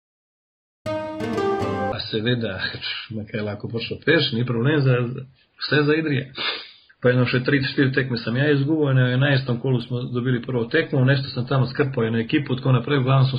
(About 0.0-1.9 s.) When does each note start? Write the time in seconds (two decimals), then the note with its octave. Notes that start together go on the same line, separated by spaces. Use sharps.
0.86 D#4
1.20 A3 A#3
1.33 E4 G4
1.60 G2 G3 C4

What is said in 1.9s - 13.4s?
a seveda, ma kaj lako prišel, peš, ni problem za, vse za Idrije pa jedno še 3-4 tekme sam ja izgubio, na 11. kolu smo dobili prvo tekmu, nešto sam tamo skrpao jednu ekipu, tako naprej, uglavnom smo